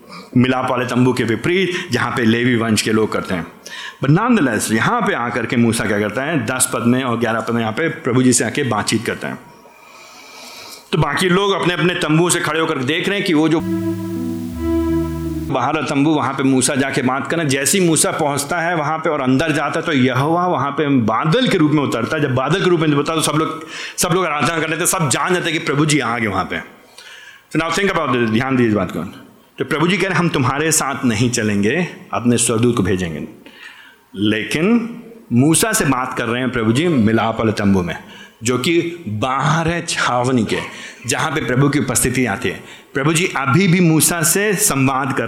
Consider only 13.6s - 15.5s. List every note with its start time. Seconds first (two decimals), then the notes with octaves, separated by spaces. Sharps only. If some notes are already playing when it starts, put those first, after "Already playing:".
Already playing: G#2 F#3 E4
13.79 G#2
14.16 B3
14.52 D#2 E4
14.89 D#3
15.26 D#4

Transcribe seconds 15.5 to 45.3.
बाहर तंबू, वहाँ पे मूसा जाके बात करें जैसे ही। मूसा पहुँचता है वहाँ पे और अंदर जाता है तो यह हुआ वहाँ पे बादल के रूप में उतरता है। जब बादल के रूप में उतरता तो सब लोग सब लोग आराधना कर लेते सब जान जाते कि प्रभु जी आ गए वहाँ पे। तो नाउ थिंक अबाउट ध्यान दीजिए इस बात को। तो प्रभु जी कह रहे हैं, हम तुम्हारे साथ नहीं चलेंगे, अपने स्वरदूत को भेजेंगे। लेकिन मूसा से बात कर रहे हैं प्रभु जी मिलाप वाले तंबू में। जो कि बाहर है छावनी के, जहाँ पे प्रभु की उपस्थिति आती है। प्रभु जी अभी भी मूसा से संवाद कर